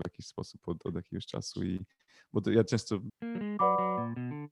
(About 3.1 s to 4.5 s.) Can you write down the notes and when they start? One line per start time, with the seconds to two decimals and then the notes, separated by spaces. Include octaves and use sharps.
3.22 A#3
3.35 F#3
3.41 G#3
3.59 F#3 B4 D5 F#5 B5 D6
3.78 F#3
3.98 A#2
4.16 B2
4.31 D3